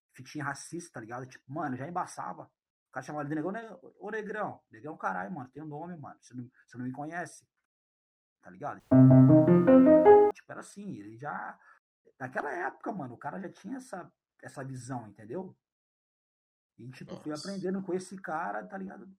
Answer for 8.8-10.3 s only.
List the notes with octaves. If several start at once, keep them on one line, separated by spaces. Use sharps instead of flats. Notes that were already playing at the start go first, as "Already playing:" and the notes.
C3
C3
D#3
F3
C4
D#4
G#4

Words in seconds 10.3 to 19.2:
Tipo, era assim. Ele já Naquela época, mano, o cara já tinha essa, essa visão, entendeu? E, tipo, Nossa. fui aprendendo com esse cara, tá ligado?